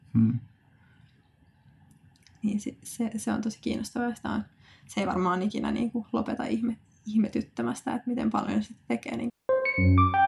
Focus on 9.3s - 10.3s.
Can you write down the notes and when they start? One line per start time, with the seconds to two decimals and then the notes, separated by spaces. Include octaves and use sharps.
9.49 C5
9.65 C#7
9.78 F#2
9.98 D6
10.14 G5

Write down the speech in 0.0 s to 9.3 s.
Hmm. Niin se, se, se, on tosi kiinnostavaa. Sitä on, se ei varmaan ikinä niin kuin lopeta ihme, ihmetyttämästä, että miten paljon se tekee niin